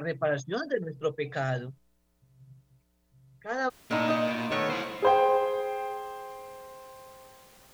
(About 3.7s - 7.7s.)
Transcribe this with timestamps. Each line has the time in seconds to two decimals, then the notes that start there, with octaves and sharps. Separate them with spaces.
3.91 A2 A#3 D#4 D5
4.08 D#4 D#5
4.28 B2
4.52 D#3 A3 B3 C#5
4.70 E4 C5
5.02 G#4 C5 G5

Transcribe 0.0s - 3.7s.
reparación de nuestro pecado. Cada